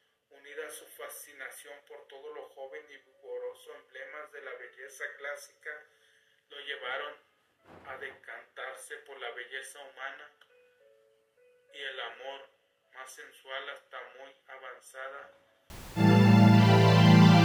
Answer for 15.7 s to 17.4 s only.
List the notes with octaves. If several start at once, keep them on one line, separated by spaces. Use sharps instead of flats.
A2 E3 G3 F5 A5
F5 A5
G5 B5
A5 C6
B5 D6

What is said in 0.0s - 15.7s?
unida a su fascinación por todo lo joven y vigoroso emblemas de la belleza clásica, lo llevaron a decantarse por la belleza humana y el amor más sensual hasta muy avanzada